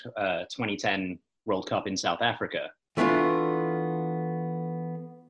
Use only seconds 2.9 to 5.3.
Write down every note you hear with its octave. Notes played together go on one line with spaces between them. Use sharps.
E3 A3 B3 D4 F4